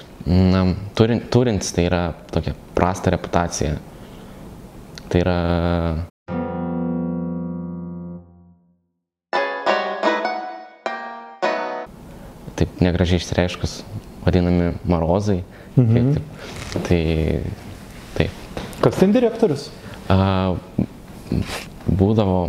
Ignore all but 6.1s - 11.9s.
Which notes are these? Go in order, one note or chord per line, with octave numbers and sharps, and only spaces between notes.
F2 G3 B3
C#4 G#4 A4 B4 A5
G3 G#3 F#4 G4 C#5
A3 A#3 D#4 E4 B4
F#5
A#3 G5
F#3 A3 B3 D#4 B4